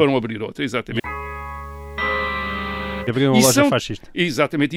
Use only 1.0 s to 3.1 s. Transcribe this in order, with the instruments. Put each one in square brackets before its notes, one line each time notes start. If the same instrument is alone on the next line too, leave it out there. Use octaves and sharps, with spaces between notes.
[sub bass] D2 [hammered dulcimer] G#4 C#5 B5
[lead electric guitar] G#2 G3 [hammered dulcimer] G#3 C4 [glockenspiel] B6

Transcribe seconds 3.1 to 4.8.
E abriram uma E loja são- fascista. Exatamente.